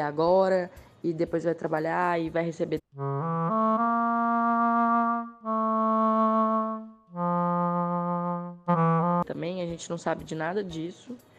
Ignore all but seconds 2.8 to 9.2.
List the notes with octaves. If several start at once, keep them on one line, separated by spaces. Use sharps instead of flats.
C#3
E3
A3
A#3
A3
F3
F3
E3
F3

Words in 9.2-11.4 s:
também, a gente não sabe de nada disso,